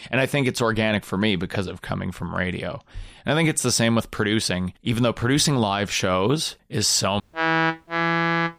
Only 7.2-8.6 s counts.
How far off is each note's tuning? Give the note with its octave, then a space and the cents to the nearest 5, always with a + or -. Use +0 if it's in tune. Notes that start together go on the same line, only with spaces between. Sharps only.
E3 -25
E3 +25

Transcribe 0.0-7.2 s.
And I think it's organic for me because of coming from radio. And I think it's the same with producing, even though producing live shows is so